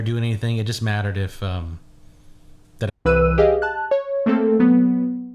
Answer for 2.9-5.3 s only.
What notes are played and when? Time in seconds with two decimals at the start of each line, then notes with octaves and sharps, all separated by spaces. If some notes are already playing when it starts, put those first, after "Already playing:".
3.05 C2 E3 B4 E6 F#6 D#7
3.38 G4 G#4 D#5 F5
3.62 A5 F#6
3.91 C#5
4.26 A3 A#3 C4 A4
4.59 F#3 B3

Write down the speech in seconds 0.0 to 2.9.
doing anything, it just mattered if um, that